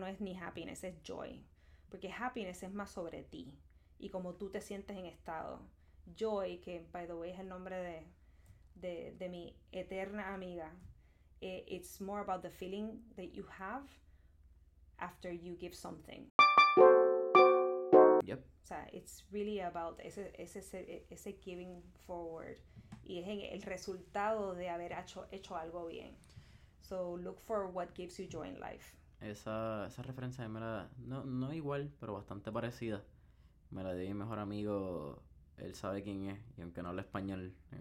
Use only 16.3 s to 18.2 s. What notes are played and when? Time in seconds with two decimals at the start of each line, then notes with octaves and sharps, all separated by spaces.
16.39 D6
16.58 D6
16.77 F#4 A4 C5
17.35 F#4 C5 D6
17.93 D#4 F#4 A4 C5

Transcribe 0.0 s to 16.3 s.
no es ni happiness, es joy. Porque happiness es más sobre ti y como tú te sientes en estado. Joy, que by the way es el nombre de, de, de mi eterna amiga, it's more about the feeling that you have after you give something.